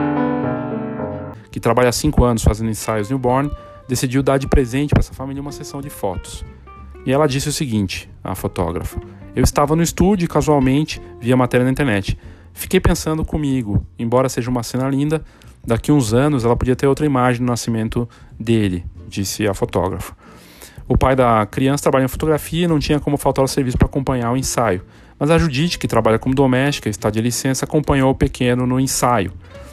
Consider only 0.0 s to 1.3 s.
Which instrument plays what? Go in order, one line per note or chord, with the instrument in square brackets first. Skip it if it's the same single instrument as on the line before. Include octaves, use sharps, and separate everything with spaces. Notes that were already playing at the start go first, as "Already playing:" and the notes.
Already playing: [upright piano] E2 D4 [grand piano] D3
[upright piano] B3
B1
A3
F#1